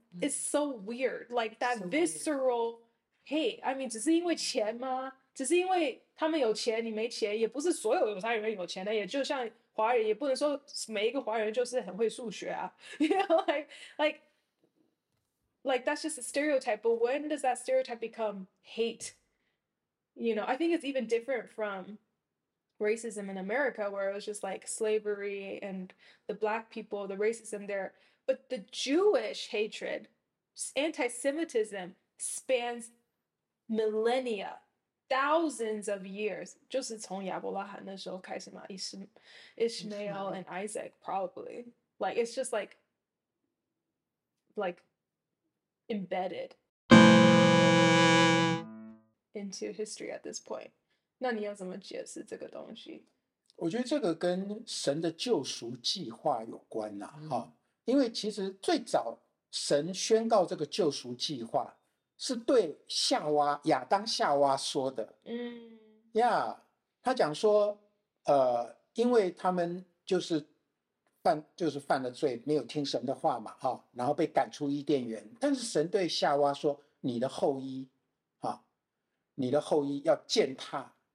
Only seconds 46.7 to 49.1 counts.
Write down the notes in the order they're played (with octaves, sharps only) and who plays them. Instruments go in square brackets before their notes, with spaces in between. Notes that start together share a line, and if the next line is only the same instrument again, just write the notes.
[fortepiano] A2 [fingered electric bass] C3 F3 G3 [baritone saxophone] E3 [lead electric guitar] C5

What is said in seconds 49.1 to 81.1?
into history at this point。那你要怎么解释这个东西？我觉得这个跟神的救赎计划有关呐，哈，因为其实最早神宣告这个救赎计划是对夏娃亚当夏娃说的，嗯，呀。他讲说，呃，因为他们就是犯，就是犯了罪，没有听神的话嘛，哈、哦，然后被赶出伊甸园。但是神对夏娃说：“你的后裔，哈、哦，你的后裔要践踏